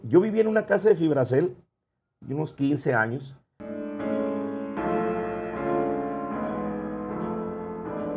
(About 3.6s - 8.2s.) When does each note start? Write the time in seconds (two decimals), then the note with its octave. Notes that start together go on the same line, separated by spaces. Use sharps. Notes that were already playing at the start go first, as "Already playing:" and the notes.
Already playing: A2 G#3 D4
3.99 A2 G#3 C#4
4.76 B1 A2 F3 A3 F4
5.53 D2 D3 G#3 C#4 F4
6.31 A1 G#2 G#3 B3
7.08 F#1 F2 F3 A3
7.85 A1 A2 G#3 B3 D4